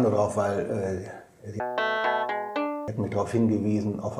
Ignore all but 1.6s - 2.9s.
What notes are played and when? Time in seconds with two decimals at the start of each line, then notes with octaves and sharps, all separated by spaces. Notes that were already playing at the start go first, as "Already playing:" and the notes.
Already playing: B2
1.78 A3
2.04 B2
2.29 G#3
2.56 D4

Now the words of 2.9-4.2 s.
hat mich darauf hingewiesen, auf